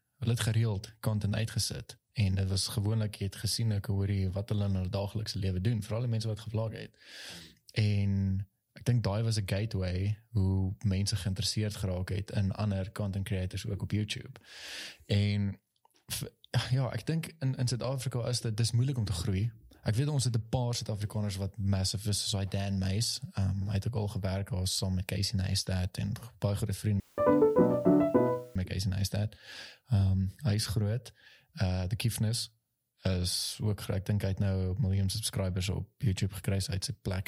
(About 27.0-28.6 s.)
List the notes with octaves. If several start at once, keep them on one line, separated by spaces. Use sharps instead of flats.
D5
D3 B3 D4 B4
A4
B2 F#3 D4 B4
D5
D3 F#3 D4 E5
E5
B2 B3 E4 B4